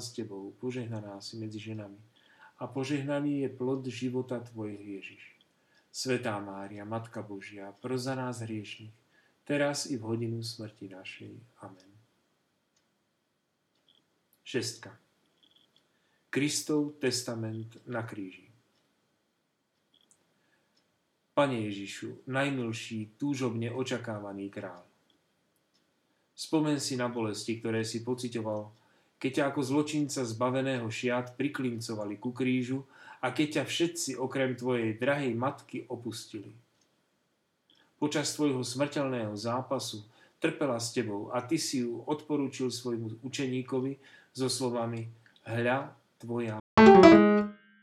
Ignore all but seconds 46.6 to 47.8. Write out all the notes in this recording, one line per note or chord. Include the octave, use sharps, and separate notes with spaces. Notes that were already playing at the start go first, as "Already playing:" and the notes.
A3
G4
F#3
E4
G#3